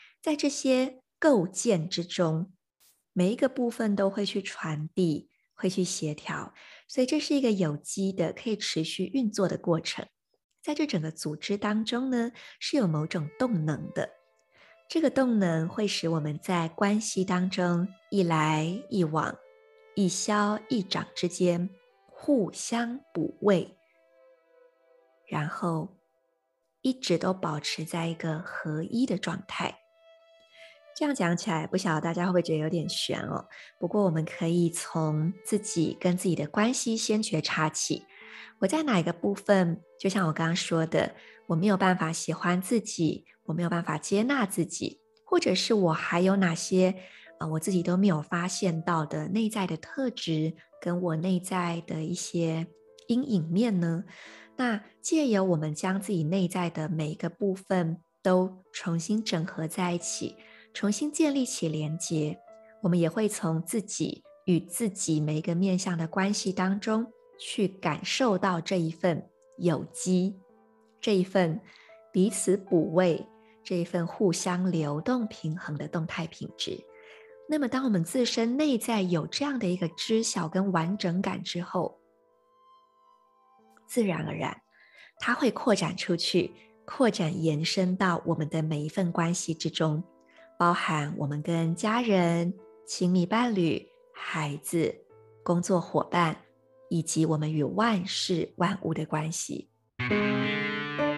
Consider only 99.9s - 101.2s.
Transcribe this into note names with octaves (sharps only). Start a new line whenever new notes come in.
B2
B2 G#3
C3
D3
D4